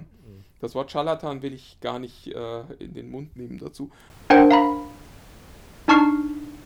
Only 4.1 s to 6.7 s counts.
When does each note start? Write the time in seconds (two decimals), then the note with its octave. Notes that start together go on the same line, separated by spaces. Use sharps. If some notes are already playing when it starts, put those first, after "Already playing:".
4.30 D4 A#4 C5 F#5 G5
4.51 F5 A#5 B5
5.88 D4 D#4 A5 C#6 F6 C7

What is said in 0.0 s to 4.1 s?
Mhm. Das Wort Scharlatan will ich gar nicht äh, in den Mund nehmen dazu.